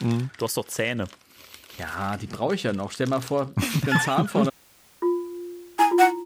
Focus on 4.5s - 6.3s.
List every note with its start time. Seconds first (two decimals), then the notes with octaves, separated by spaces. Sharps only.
5.02 F4
5.79 E4 G#5
5.91 F4
5.99 F#5
6.02 E4